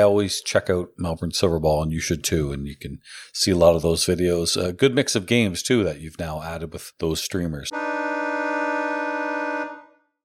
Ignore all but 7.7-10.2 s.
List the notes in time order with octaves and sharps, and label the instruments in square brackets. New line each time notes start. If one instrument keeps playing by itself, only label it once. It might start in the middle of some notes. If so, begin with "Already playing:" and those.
[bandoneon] D4 D#4 B4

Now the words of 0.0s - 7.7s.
always check out Melbourne Silverball, and you should too. And you can see a lot of those videos. A good mix of games too that you've now added with those streamers.